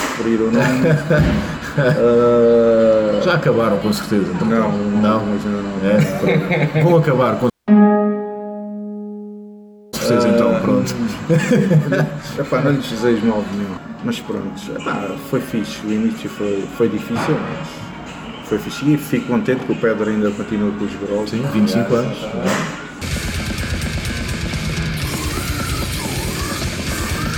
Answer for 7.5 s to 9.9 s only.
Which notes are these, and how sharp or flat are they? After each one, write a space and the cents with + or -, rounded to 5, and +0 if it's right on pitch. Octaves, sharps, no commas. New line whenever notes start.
G#3 +0 G#5 +0